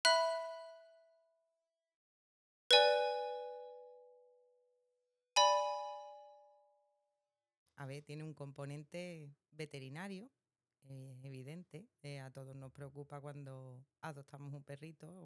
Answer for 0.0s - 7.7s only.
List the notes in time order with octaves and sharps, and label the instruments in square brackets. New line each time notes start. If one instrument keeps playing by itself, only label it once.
[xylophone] E5 B5 F#6
B4 D5 G#5
D5 G#5 B5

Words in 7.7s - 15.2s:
a ver, tiene un componente veterinario, eh, evidente. Eh, a todos nos preocupa cuando adoptamos un perrito